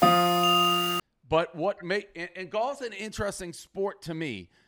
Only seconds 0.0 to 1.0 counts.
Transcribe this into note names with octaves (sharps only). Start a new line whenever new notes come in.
F3 F4 D#6
F7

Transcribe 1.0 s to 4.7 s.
but what make and, and golf's an interesting sport to me